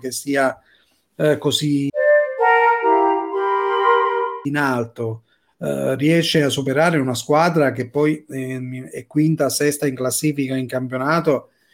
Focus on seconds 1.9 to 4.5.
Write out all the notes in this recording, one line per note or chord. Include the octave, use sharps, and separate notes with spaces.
C5 D5
A#4 F#5 A5
E4 G4 F5 A#5
G4 A#4 B5 C6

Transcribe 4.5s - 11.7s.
in alto, eh, riesce a superare una squadra che poi eh, è quinta, sesta in classifica in campionato